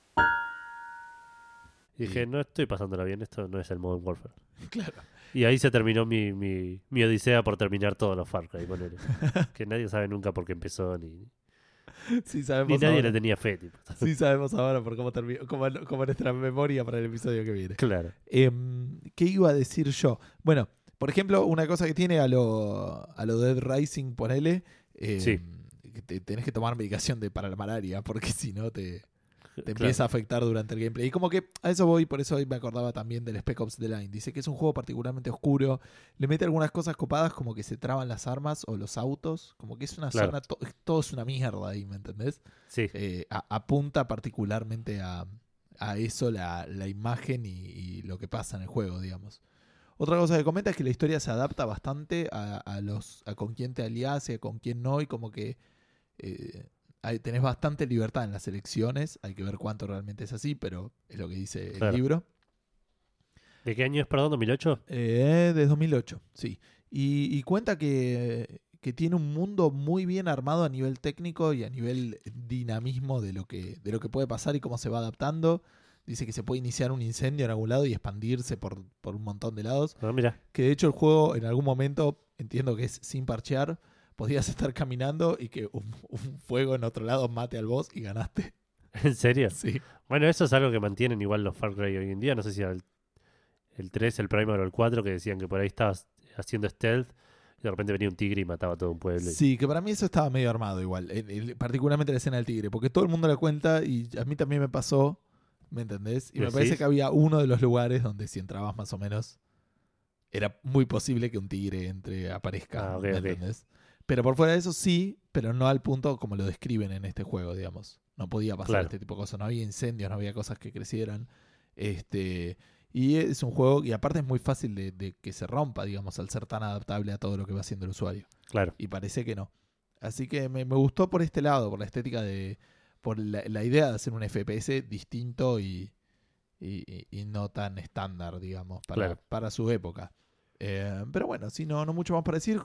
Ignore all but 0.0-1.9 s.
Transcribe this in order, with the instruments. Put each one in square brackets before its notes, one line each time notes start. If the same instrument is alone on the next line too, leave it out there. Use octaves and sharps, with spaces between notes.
[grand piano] A#5 F6 F#6 G#6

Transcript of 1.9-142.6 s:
Y dije, no estoy pasándola bien, esto no es el Modern Warfare. Claro. Y ahí se terminó mi, mi, mi odisea por terminar todos los Far Cry, ponele. que nadie sabe nunca por qué empezó, ni, Sí ni sabemos nadie ahora. le tenía fe, tipo. Sí sabemos ahora por cómo terminó, cómo nuestra memoria para el episodio que viene. Claro. Em, ¿Qué iba a decir yo? Bueno, por ejemplo, una cosa que tiene a lo, a lo Dead Rising, ponele, em, Sí. que te, tenés que tomar medicación de, para la malaria, porque si no te, te Claro. empieza a afectar durante el gameplay. Y como que a eso voy, por eso hoy me acordaba también del Spec Ops The Line. Dice que es un juego particularmente oscuro, le mete algunas cosas copadas como que se traban las armas o los autos, como que es una Claro. zona, to- todo es una mierda ahí, ¿me entendés? Sí, eh, apunta particularmente a, a eso la, la imagen y, y lo que pasa en el juego, digamos. Otra cosa que comenta es que la historia se adapta bastante a, a los a con quién te aliás y a con quién no, y como que eh, hay- tenés bastante libertad en las elecciones. Hay que ver cuánto realmente es así, pero es lo que dice el libro. ¿De qué año es, perdón? ¿2008? Eh, de 2008, sí. Y, y cuenta que, que tiene un mundo muy bien armado a nivel técnico y a nivel dinamismo de lo que, de lo que puede pasar y cómo se va adaptando. Dice que se puede iniciar un incendio en algún lado y expandirse por, por un montón de lados. Ah, mira. Que de hecho el juego en algún momento, entiendo que es sin parchear, podías estar caminando y que un, un fuego en otro lado mate al boss y ganaste. ¿En serio? Sí. Bueno, eso es algo que mantienen igual los Far Cry hoy en día. No sé si era el, el 3, el Primal o el 4, que decían que por ahí estabas haciendo stealth y de repente venía un tigre y mataba a todo un pueblo. Sí, que para mí eso estaba medio armado igual, en- en- particularmente la escena del tigre, porque todo el mundo la cuenta y a mí también me pasó, ¿me entendés? Y me parece que había uno de los lugares donde si entrabas más o menos era muy posible que un tigre entre aparezca, Ah, ok, ¿me ok. entendés? Pero por fuera de eso sí, pero no al punto como lo describen en este juego, digamos. No podía pasar Claro. este tipo de cosas, no había incendios, no había cosas que crecieran. Este, y es un juego, y aparte es muy fácil de, de que se rompa, digamos, al ser tan adaptable a todo lo que va haciendo el usuario Claro. y parece que no. Así que me, me gustó por este lado, por la estética de. por la, la idea de hacer un FPS distinto y, y, no tan estándar, digamos, para, Claro. para su época. Eh, pero bueno, si no, no mucho más para decir.